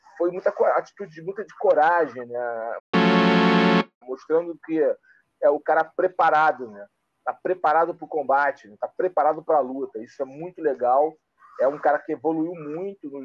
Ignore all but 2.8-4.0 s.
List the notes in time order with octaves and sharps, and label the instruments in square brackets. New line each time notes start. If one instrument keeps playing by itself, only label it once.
[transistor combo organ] F3 F#3 A3 C#4